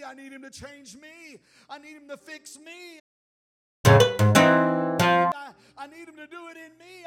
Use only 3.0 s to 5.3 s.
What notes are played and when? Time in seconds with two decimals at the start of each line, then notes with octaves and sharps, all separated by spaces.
3.85 F2 A2 C#3
4.00 B4
4.19 G#2
4.35 E3 C4 D#4
5.00 F3